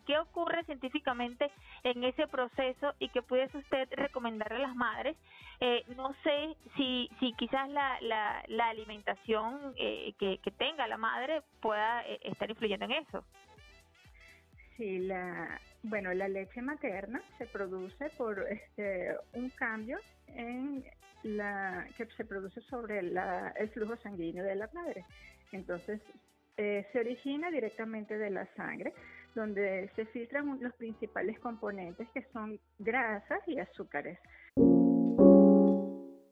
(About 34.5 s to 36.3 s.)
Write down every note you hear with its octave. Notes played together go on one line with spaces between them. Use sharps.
F3 A#3 C#4
G3 C#4 F4 G#4 C#5